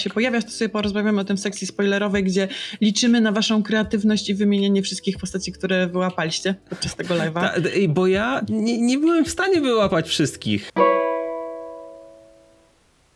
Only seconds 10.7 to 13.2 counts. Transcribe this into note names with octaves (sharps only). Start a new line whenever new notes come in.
E4 B4 C#5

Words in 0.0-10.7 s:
się pojawia, to sobie porozmawiamy o tym w sekcji spoilerowej, gdzie liczymy na waszą kreatywność i wymienienie wszystkich postaci, które wyłapaliście podczas tego live'a. bo ja nie, nie byłem w stanie wyłapać wszystkich.